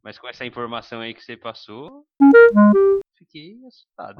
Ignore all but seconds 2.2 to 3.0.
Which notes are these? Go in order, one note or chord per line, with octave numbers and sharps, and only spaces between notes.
C#4
A#4
G#3
G4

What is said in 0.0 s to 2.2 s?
Mas com essa informação aí que você passou,